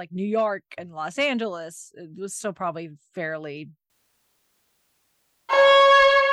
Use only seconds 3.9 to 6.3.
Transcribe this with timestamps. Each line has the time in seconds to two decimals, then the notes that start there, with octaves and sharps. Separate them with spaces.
5.51 C#5